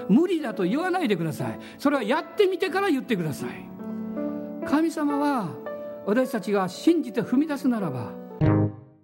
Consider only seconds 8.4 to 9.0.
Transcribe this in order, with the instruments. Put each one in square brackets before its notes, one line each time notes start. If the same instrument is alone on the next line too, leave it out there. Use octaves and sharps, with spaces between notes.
[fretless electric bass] D#3
C3
G#2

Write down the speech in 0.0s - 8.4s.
無理だと言わないでください。それはやってみてから言ってください。神様は私たちが信じて踏み出すならば